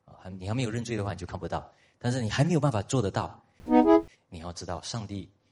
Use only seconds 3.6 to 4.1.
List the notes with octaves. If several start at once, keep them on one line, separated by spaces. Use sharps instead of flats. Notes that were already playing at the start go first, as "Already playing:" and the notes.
B3 D#4
E4 G#4